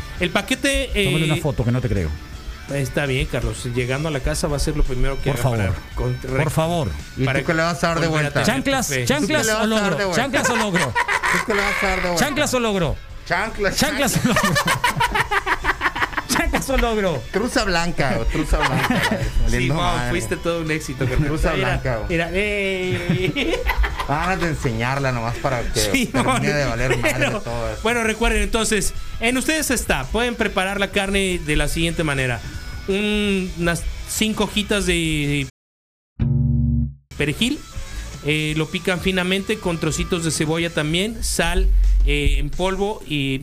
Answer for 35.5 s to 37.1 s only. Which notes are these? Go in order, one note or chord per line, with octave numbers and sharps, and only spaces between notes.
C#2 A#2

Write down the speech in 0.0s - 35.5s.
el paquete... eh, Tómale una foto que no te creo. Está bien, Carlos. Llegando a la casa va a ser lo primero que Por haga favor. para- con- Por favor. ¿Y para tú qué le vas a dar de vuelta? Chanclas, chanclas ¿Tú qué le o logro. vuelta? Chanclas o logro. ¿Tú qué le vas a dar de vuelta? Chanclas o logro. Chanclas. Chanclas o logro. Chanclas o logro. Truza blanca, o truza blanca. Sí, wow, madre. fuiste todo un éxito. Truza Mira, blanca, güey. mira, ey. Ganas de enseñarla nomás para que Sí, termine de valer madre pero- todo eso. Bueno, recuerden entonces, en ustedes está, pueden preparar la carne de la siguiente manera. Un- unas cinco hojitas de